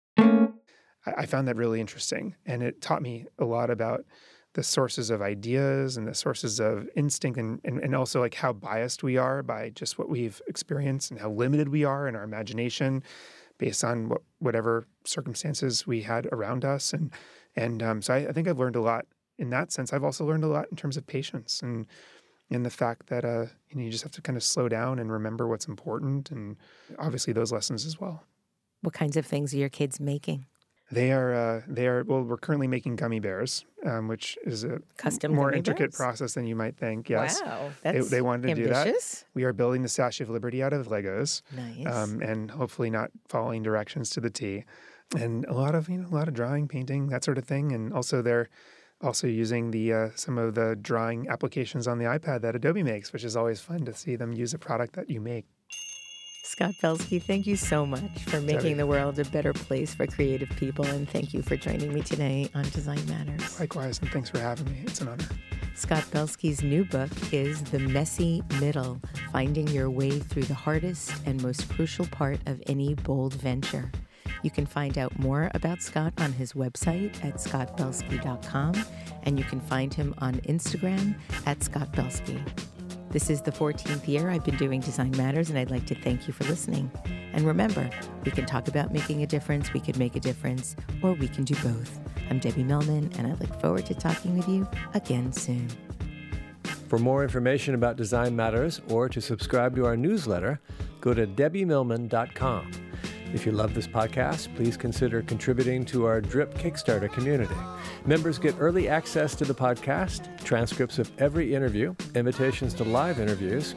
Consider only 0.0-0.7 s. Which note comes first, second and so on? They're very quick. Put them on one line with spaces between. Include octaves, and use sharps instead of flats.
A3 A#3 C#4